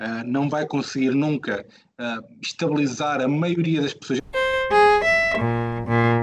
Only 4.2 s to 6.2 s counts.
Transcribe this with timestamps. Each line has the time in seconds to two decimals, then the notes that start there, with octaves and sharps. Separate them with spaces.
4.34 C5
4.71 G#4
5.04 E5
5.39 A#2
5.88 A#2